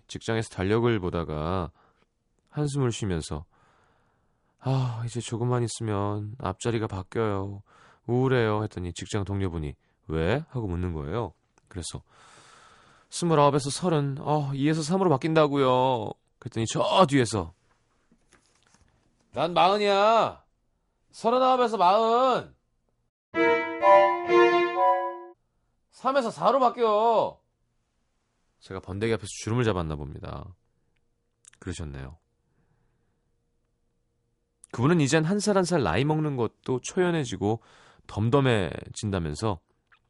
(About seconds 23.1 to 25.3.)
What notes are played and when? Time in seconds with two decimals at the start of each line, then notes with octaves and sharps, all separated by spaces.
23.34 E4 A#4
23.81 F4 D5 G5 B5
24.27 F4 A#4
24.74 C#5 F#5 B5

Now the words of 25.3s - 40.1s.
3에서 4로 바뀌어. 제가 번데기 앞에서 주름을 잡았나 봅니다. 그러셨네요. 그분은 이젠 한 살 한 살 나이 먹는 것도 초연해지고 덤덤해진다면서